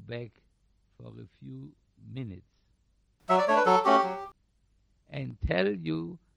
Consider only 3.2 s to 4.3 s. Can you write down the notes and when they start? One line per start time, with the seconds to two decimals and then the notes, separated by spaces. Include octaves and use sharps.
3.29 F#3 E5
3.38 D5
3.48 A3 D4 C#5
3.56 B4
3.66 F#3 A4
3.84 A3 C#4 F#4 G4
4.03 F#3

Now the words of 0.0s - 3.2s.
back for a few minutes